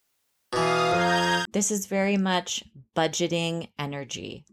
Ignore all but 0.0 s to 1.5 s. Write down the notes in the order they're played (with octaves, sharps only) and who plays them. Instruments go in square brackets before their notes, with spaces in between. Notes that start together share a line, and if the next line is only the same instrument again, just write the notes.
[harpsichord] B2 E3 [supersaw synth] F5 D#6
[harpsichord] F2 [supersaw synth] A#5 G6 G#6